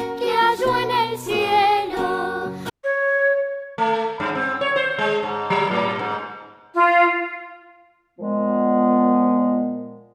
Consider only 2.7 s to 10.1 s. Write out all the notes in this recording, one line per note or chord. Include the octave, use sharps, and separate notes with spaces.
C#5
A3
G2
C4
C#5
C5
G#3
G#2
F#3
A2
G#2
F4
A#2 F3 G#3 B3